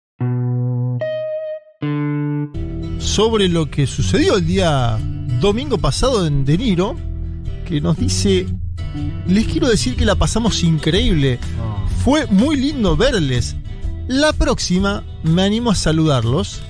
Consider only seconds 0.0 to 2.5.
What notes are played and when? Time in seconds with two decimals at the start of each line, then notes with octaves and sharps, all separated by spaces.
0.21 B2
1.01 D#5
1.82 D3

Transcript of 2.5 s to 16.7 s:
sobre lo que sucedió el día domingo pasado en De Niro, que nos dice, les quiero decir que la pasamos increíble, fue muy lindo verles. La próxima me animo a saludarlos.